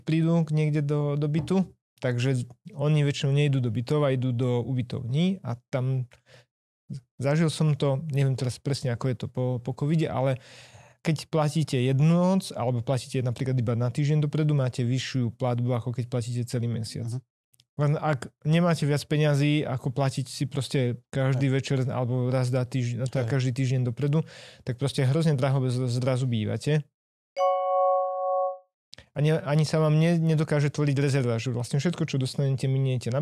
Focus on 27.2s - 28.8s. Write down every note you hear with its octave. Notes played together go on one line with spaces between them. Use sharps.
C#5 F#5 C#6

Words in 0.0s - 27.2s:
prídu niekde do, do bytu. Takže oni väčšinou nejdú do bytov a idú do ubytovní a tam zažil som to, neviem teraz presne ako je to po, po covide, ale keď platíte jednu noc alebo platíte napríklad iba na týždeň dopredu, máte vyššiu platbu, ako keď platíte celý mesiac. Mhm. Len ak nemáte viac peňazí, ako platiť si proste každý večer alebo raz za týždeň, Hej. každý týždeň dopredu, tak proste hrozne draho zrazu bývate.